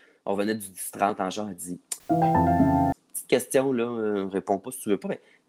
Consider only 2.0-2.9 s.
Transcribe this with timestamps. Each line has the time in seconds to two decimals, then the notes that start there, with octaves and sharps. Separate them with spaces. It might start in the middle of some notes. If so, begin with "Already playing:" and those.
2.09 E3 F5
2.22 G5
2.35 F2 A5
2.47 F5
2.59 C#3 E5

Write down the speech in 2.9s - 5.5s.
Petite question, là, réponds pas si tu veux pas,